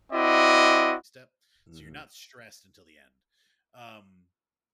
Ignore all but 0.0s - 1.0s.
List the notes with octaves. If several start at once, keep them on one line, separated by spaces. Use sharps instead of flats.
C4 E4 F#4 D5 D#5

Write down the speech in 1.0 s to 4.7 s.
step, so Mm-hmm. you're not stressed until the end. Um,